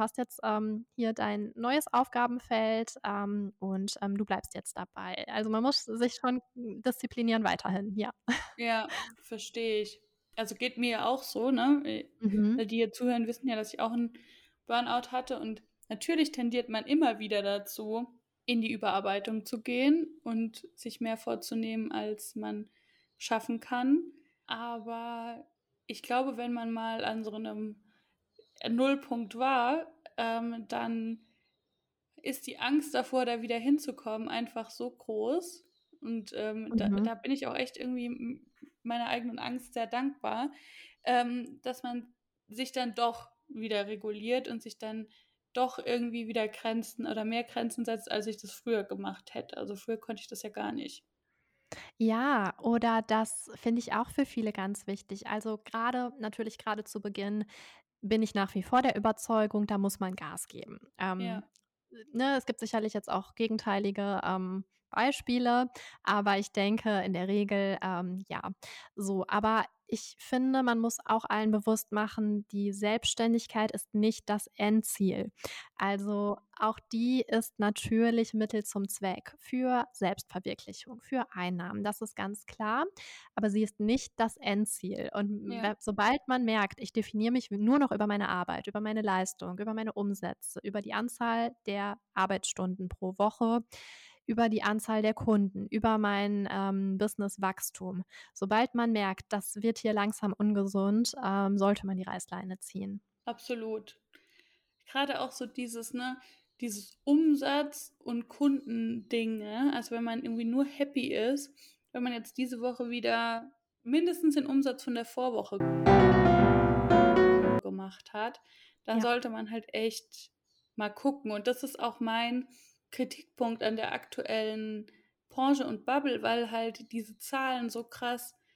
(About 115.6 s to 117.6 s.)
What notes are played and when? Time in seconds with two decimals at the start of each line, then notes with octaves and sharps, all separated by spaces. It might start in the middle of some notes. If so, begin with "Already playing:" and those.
Already playing: C3 E3
115.86 C2 A#2 G3 B3 G4
115.99 F#4
116.12 F#4
116.25 F4
116.38 C2 A#2 G3 B3
116.90 A1 A2 F#3 B3 F4
117.16 F#4
117.43 A2 F#3 B3